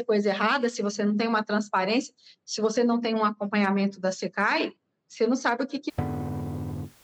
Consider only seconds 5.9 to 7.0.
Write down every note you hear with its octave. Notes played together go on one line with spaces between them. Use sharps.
F2 G#2 D3 B3